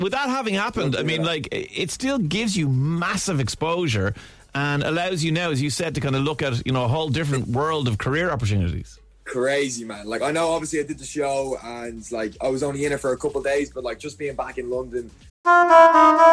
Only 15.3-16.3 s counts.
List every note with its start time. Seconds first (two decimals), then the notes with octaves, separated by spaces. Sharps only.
15.46 F4
15.69 E4
15.94 D#4
16.17 E4